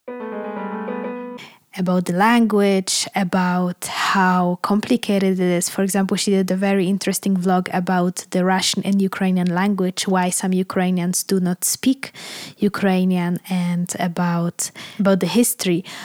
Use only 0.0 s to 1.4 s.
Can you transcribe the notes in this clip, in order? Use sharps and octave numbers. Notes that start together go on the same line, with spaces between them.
B3
A3
G#3
G#3
G3
A3
B3
B3